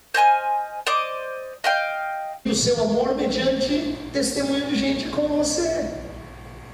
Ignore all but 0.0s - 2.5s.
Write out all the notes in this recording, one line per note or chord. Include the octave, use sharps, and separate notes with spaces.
C5 D#5 G#5 F6
C5 D5 D#5 D6
D#5 F5 G5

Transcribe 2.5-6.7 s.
do seu amor mediante testemunho de gente como você.